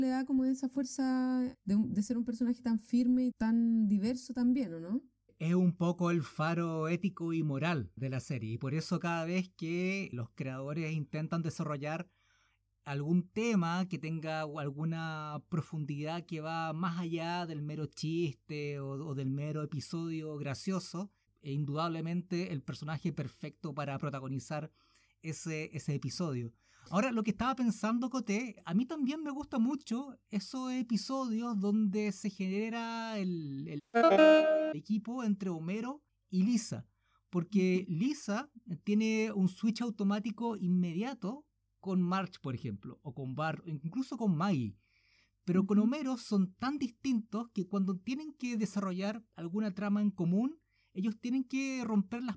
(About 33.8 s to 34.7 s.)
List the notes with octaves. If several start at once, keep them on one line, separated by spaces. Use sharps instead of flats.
A#3
E4
G3
D#4